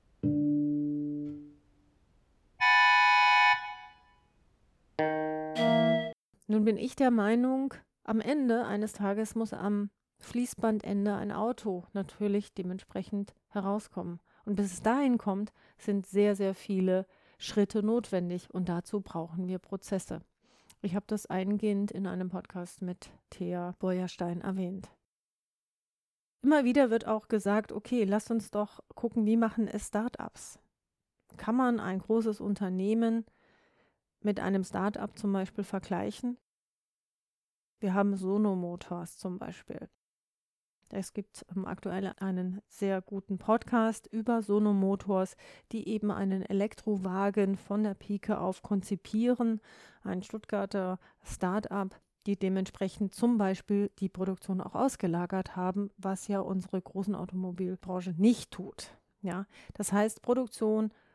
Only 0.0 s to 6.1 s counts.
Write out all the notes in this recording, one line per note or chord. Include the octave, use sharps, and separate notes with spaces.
D3
F#5 G#5 B5 A6
D#3
E3 A#3 E5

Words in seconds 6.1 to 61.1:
Nun bin ich der Meinung, am Ende eines Tages muss am Fließbandende ein Auto natürlich dementsprechend herauskommen. Und bis es dahin kommt, sind sehr, sehr viele Schritte notwendig und dazu brauchen wir Prozesse. Ich habe das eingehend in einem Podcast mit Thea Beuerstein erwähnt. Immer wieder wird auch gesagt, okay, lass uns doch gucken, wie machen es Startups. Kann man ein großes Unternehmen mit einem Startup zum Beispiel vergleichen? Wir haben Sono Motors zum Beispiel. Es gibt ähm, aktuell einen sehr guten Podcast über Sono Motors, die eben einen Elektrowagen von der Pike auf konzipieren. Ein Stuttgarter Start-up, die dementsprechend zum Beispiel die Produktion auch ausgelagert haben, was ja unsere großen Automobilbranche nicht tut. Ja, das heißt, Produktion